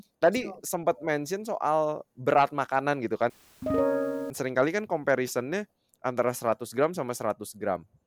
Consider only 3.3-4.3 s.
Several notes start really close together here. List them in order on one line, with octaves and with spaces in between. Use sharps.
C4 D#5 C#4 A#4 C#5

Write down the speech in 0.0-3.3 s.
tadi Betul. sempat mention soal berat makanan gitu kan.